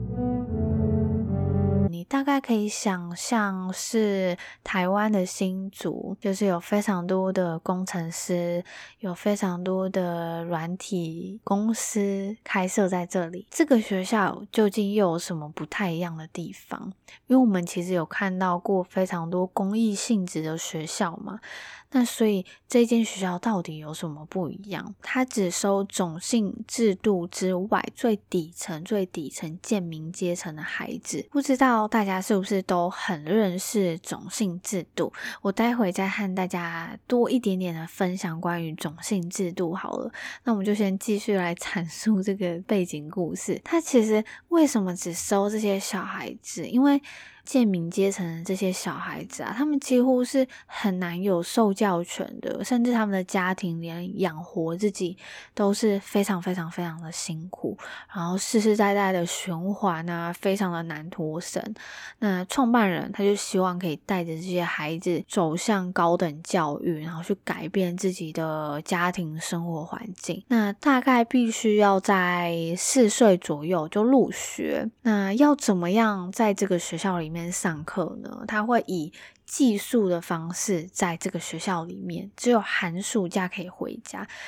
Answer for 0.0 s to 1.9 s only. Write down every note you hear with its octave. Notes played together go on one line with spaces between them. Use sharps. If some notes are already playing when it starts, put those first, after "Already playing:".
Already playing: B1 A2
B3
F#1 E2 C#3 A3
F#1 F#2 C#3 G3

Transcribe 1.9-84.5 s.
你大概可以想象是台湾的新竹，就是有非常多的工程师，有非常多的软体公司开设在这里。这个学校究竟又有什么不太一样的地方？因为我们其实有看到过非常多公益性质的学校嘛。那所以这间学校到底有什么不一样？它只收种姓制度之外最底层、最底层贱民阶层的孩子。不知道大家是不是都很认识种姓制度？我待会再和大家多一点点的分享关于种姓制度好了。那我们就先继续来阐述这个背景故事。它其实为什么只收这些小孩子？因为贱民阶层的这些小孩子啊，他们几乎是很难有受教权的，甚至他们的家庭连养活自己都是非常非常非常的辛苦，然后世世代代的循环啊，非常的难脱身。那创办人他就希望可以带着这些孩子走向高等教育，然后去改变自己的家庭生活环境。那大概必须要在四岁左右就入学。那要怎么样在这个学校里面上课呢？他会以寄宿的方式在这个学校里面，只有寒暑假可以回家。